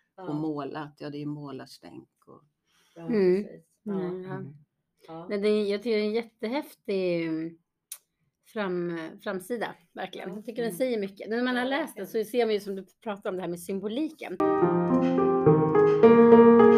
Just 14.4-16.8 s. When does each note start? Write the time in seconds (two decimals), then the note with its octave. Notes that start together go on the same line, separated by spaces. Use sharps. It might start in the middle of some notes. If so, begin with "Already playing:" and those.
Already playing: D#4 G4
14.62 F3
14.90 C4
15.18 G4
15.46 D#3
15.75 G#4
16.03 A#3
16.32 A#3
16.59 G#4